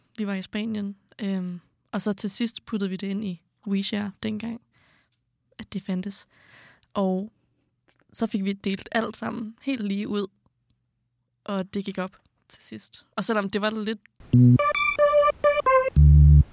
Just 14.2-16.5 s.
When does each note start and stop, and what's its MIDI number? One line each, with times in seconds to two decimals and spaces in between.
14.33 14.56 47
14.59 14.71 74
14.75 14.95 86
14.99 15.30 74
15.44 15.60 74
15.66 15.88 72
15.96 16.41 38